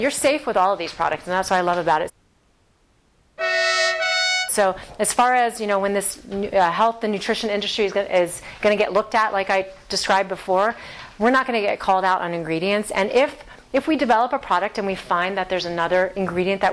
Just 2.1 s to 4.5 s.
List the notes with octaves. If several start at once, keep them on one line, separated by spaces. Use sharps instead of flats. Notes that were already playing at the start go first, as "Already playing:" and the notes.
F#4 E5
F#5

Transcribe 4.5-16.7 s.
So as far as you know, when this uh, health and nutrition industry is going to get looked at, like I described before, we're not going to get called out on ingredients. And if if we develop a product and we find that there's another ingredient that